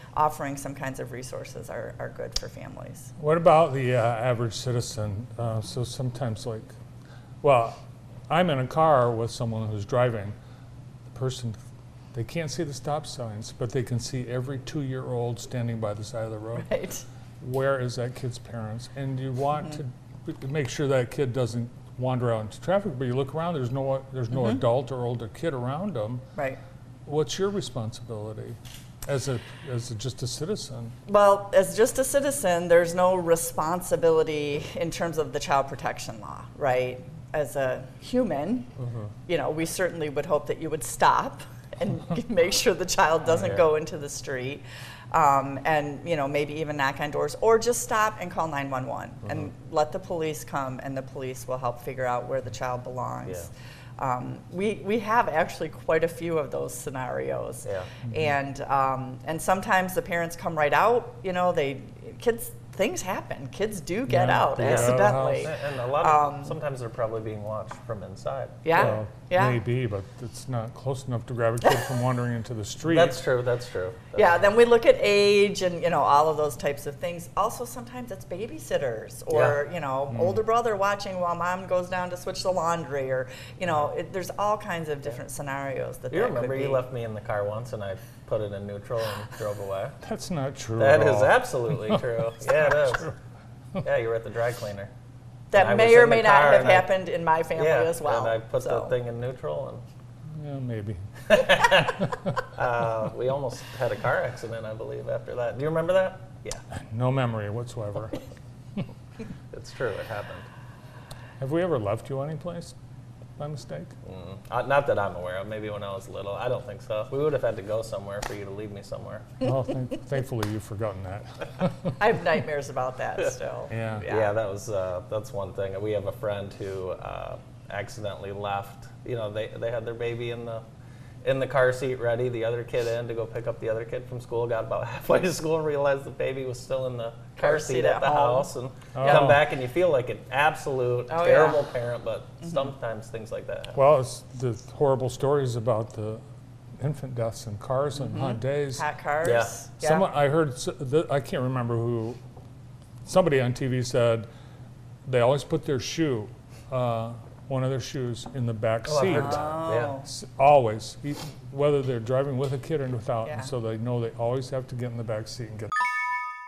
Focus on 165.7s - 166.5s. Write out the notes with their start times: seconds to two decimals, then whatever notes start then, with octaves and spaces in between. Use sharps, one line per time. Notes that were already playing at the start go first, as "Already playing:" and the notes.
165.72 D#6
165.76 A6
165.80 B5
165.85 C#7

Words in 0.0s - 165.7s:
offering some kinds of resources are, are good for families. What about the uh, average citizen? Uh, so sometimes, like, well, I'm in a car with someone who's driving. The person, they can't see the stop signs, but they can see every two-year-old standing by the side of the road. Right. Where is that kid's parents? And you want Mm-hmm. to make sure that kid doesn't wander out into traffic, but you look around, there's no, there's no Mm-hmm. adult or older kid around them. Right. What's your responsibility as a, as a, just a citizen? Well, as just a citizen, there's no responsibility in terms of the child protection law, right? As a human, you know, we certainly would hope that you would stop and make sure the child doesn't Yeah. go into the street. Um, and you know maybe even knock on doors or just stop and call 911 and let the police come and the police will help figure out where the child belongs um, we, we have actually quite a few of those scenarios Yeah. and um, and sometimes the parents come right out. You know, they kids things happen. Kids do get Yeah, out they get out of the accidentally. house. And a lot of Um, sometimes they're probably being watched from inside. Yeah, Well, yeah, Maybe, but it's not close enough to grab a kid from wandering into the street. That's true. That's true. That's yeah. Then we look at age and you know all of those types of things. Also, sometimes it's babysitters or you know mm. older brother watching while mom goes down to switch the laundry or you know it, there's all kinds of different scenarios that You that remember could you left me in the car once and I put it in neutral and drove away. That's not true. That at is all. absolutely true. Yeah, it is. Yeah, you were at the dry cleaner. That may or may not have and I- happened in my family yeah, as well. and I put so. the thing in neutral and Yeah, maybe. uh, we almost had a car accident, I believe, after that. Do you remember that? Yeah, No memory whatsoever. it's true. It happened. Have we ever left you anyplace by mistake? Mm. Uh, not that I'm aware of. Maybe when I was little. I don't think so. We would have had to go somewhere for you to leave me somewhere. Well, thank, thankfully you've forgotten that. I have nightmares about that still. Yeah. Yeah, that was uh, that's one thing. We have a friend who uh, accidentally left. You know, they they had their baby in the in the car seat ready. The other kid in to go pick up the other kid from school. Got about halfway to school and realized the baby was still in the car, Car seat, seat at, at the home. house, and Oh. come back and you feel like an absolute Oh, terrible yeah. parent. But sometimes things like that. happen. Well, it's the horrible stories about the infant deaths in cars on hot days. Hot cars. Yeah. Someone I heard, I can't remember who, somebody on TV said they always put their shoe, uh, one of their shoes, in the back Oh, I've seat. heard that. Yeah. Oh. S- Always, e- whether they're driving with a kid or without, Yeah. and so they know they always have to get in the back seat and get